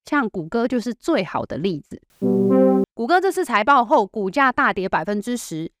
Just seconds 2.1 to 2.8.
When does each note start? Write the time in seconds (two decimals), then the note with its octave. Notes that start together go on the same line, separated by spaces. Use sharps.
2.22 B2 G3
2.49 C4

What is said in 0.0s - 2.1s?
像谷歌就是最好的例子。